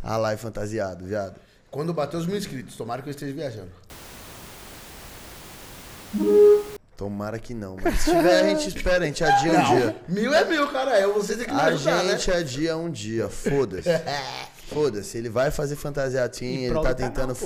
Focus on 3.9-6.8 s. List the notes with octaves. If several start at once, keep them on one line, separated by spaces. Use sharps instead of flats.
G#3
D#4
G#4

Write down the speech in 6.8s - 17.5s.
Tomara que não, mas se tiver, a gente espera, a gente adia um dia. Mil é mil, cara. É você tem que me A ajudar, né? gente adia um dia, foda-se. Foda-se, ele vai fazer fantasiado sim, ele tá do canal, tentando pô.